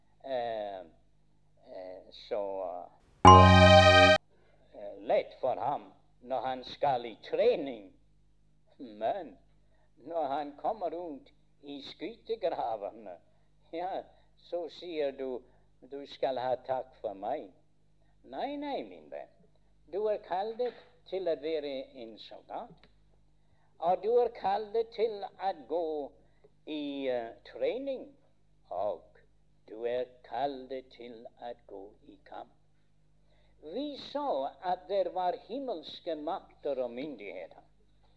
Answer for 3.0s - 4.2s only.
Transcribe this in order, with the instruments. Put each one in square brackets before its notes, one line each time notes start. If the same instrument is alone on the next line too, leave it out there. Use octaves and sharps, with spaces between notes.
[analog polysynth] F#2 [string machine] D#5 G5 [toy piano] G#5 C6